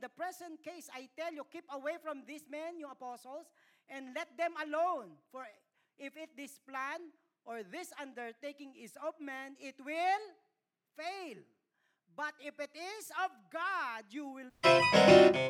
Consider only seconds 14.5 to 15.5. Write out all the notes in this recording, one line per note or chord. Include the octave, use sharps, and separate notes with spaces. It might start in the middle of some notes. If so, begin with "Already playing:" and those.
C3 F4 C5 E5 B5
B5 D#6
G2 G#3 C4 A#4 F#5
G3 C4 D4 D#4 F4 F#4
C3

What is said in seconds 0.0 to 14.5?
the present case, I tell you, keep away from these men, yung apostles, and let them alone. For if it this plan or this undertaking is of man, it will fail. But if it is of God, you will